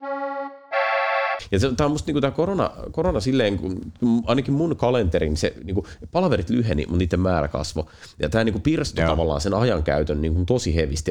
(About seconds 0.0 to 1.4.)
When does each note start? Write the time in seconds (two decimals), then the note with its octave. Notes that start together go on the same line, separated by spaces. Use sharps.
0.01 C#4
0.72 C#5 E5 F5 G5 A5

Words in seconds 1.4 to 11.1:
Ja se, tämä on musta niin tämä korona, korona silleen, kun ainakin mun kalenterin, se niin kuin, palaverit lyheni, mutta niiden määrä kasvoi. Ja tämä niin pirstoi tavallaan sen ajankäytön niin kuin, tosi hevisti.